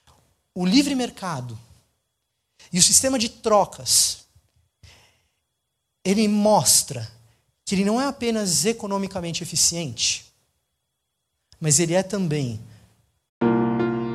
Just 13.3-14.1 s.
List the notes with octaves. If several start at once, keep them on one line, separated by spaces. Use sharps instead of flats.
C2 A#2 A#3 F4
F4
F4